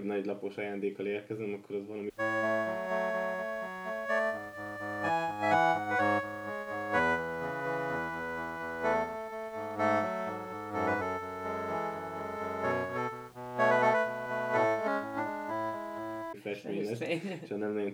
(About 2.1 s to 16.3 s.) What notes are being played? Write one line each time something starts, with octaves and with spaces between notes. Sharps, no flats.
A2 C#5
A3
F#3
A3
F#3
A3
F#3
A3
A3 D5
G#2
G#2
G#2
E3 G#5
G#2
E5
E3 F#5
G#2
B4
G#2 C#5
G#2
G#3
G#2
E2 B4
E3
C#3
E3
E2
E2
E3
E2
A3 A4
A3
A3
G#2
A3 A4
F#3
G#2
G#2
F#2 A4
B4
F#2 A4
F#2
G#3
E3
F#2
G#3
F#2
B2 C#5
B2
A4
B2
B2
A3 C#5
B4
A3 A4
B4
B2
A3
A2 A4
G#3
C#4
A2
D4
G#3
A2 E4
G#3
A2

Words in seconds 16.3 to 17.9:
festmény lesz, és nem nagyon